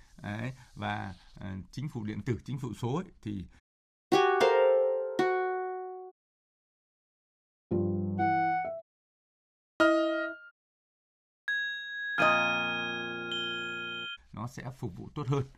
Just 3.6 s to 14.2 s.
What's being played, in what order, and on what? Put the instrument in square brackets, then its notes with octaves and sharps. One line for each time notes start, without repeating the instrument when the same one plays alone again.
[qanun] F#4 G4 G#5
A4 A#4 C5 F5
F#4
[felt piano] G2 F3 G3
[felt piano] E3 [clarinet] F#5
[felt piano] E5
[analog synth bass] E4 [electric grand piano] D#5 F6
[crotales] G#6
[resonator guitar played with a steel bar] F2 A#2 D#5 [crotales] F6 G#6 D#7
[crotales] G7